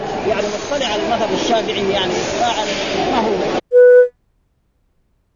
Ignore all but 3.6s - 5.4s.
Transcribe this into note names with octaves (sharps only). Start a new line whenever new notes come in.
B4